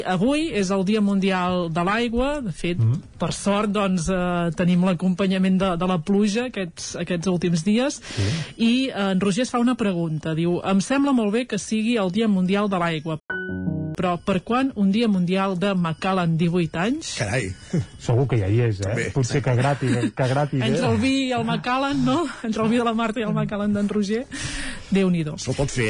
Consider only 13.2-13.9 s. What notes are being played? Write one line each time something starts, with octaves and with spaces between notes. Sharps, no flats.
F#3 F#6
F#2
D#3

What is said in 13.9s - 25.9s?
però per quan un Dia Mundial de Macallan 18 anys? Carai. Segur que ja hi és, eh? També. Potser que grati, que grati bé. Entre el vi i el Macallan, no? Entre el vi de la Marta i el Macallan d'en Roger, déu nhi Se'l pot fer